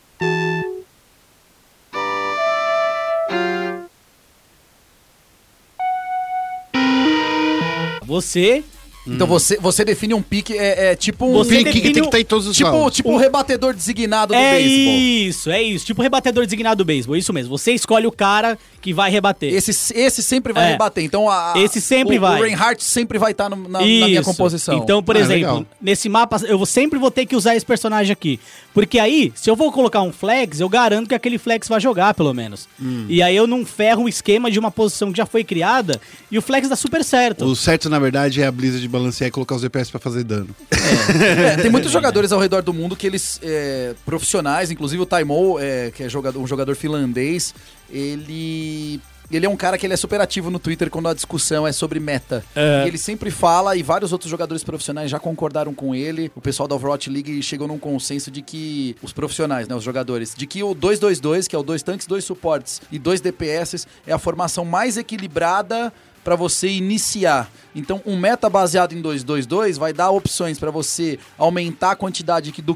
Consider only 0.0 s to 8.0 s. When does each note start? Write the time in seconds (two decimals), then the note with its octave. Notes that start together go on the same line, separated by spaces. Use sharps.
0.21 E3 F#4 G#4 A5
1.94 G2 D5 A#5 B5
2.37 E5
3.29 F#3 F4 G4 F5
5.79 F#5
6.74 C4 A#4 B4
7.05 D#4
7.61 E3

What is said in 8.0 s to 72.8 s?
Você Então você, você define um pique, é, é tipo um. Você pique que tem o- que estar em todos os Tipo, rounds. tipo um rebatedor designado do é beisebol. isso, é isso. Tipo o rebatedor designado do beisebol, isso mesmo. Você escolhe o cara que vai rebater. Esse, esse sempre vai É. rebater. Então a, Esse sempre o, vai. O Reinhardt sempre vai estar na, na minha composição. Então, por Ah, exemplo, legal. nesse mapa eu vou- sempre vou ter que usar esse personagem aqui. Porque aí, se eu vou colocar um flex, eu garanto que aquele flex vai jogar, pelo menos. Hum. E aí eu não ferro o esquema de uma posição que já foi criada e o flex dá super certo. O certo, na verdade, é a Blizzard balancear e colocar os DPS pra fazer dano. É, tem muitos jogadores ao redor do mundo que eles, é, profissionais, inclusive o Taimou, é, que é jogador, um jogador finlandês, ele ele é um cara que ele é super ativo no Twitter quando a discussão é sobre meta. É. E ele sempre fala, e vários outros jogadores profissionais já concordaram com ele. O pessoal da Overwatch League chegou num consenso de que os profissionais, né, os jogadores, de que o 2-2-2, que é o dois tanques, dois suportes e dois DPS, é a formação mais equilibrada para você iniciar. Então, um meta baseado em 2-2-2 vai dar opções para você aumentar a quantidade do